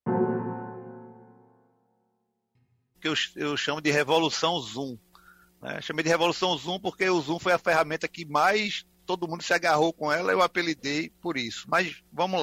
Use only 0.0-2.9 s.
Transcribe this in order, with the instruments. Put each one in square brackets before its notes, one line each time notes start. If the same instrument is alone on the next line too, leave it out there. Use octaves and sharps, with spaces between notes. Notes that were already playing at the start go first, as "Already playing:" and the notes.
[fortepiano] A#2 F#3 A3 C4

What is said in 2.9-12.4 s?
que eu, eu chamo de revolução Zoom. Né? Chamei de revolução Zoom porque o Zoom foi a ferramenta que mais todo mundo se agarrou com ela, eu apelidei por isso. Mas vamos